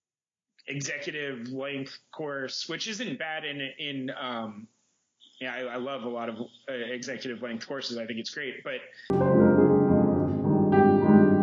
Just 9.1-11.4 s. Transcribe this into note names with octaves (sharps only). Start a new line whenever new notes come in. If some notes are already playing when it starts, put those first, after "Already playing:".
Already playing: F#1 G4
C5
F2 D3 F3 G#3
A#4
F#1 G#4
F2 D3 F3 G#3
G#1
G2 D#3 G#3
G#1 G4
G2 D#3 G#3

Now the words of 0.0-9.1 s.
executive length course, which isn't bad in, in, um, yeah, I, I, love a lot of uh, executive length courses. I think it's great, but